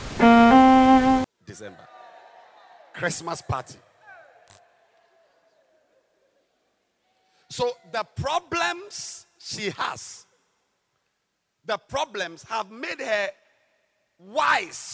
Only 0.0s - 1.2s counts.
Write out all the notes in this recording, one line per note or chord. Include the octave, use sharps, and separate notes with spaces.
A#3
C4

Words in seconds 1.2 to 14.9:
December. Christmas party. So the problems she has, the problems have made her wise.